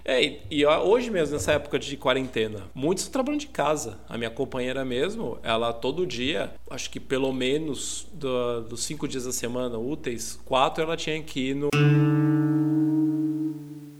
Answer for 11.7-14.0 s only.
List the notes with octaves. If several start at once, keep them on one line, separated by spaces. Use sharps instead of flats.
D3 D#4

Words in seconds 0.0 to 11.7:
É, e, e hoje mesmo, nessa época de quarentena, muitos estão trabalhando de casa. A minha companheira mesmo, ela todo dia, acho que pelo menos do- dos cinco dias da semana úteis, quatro ela tinha que ir no.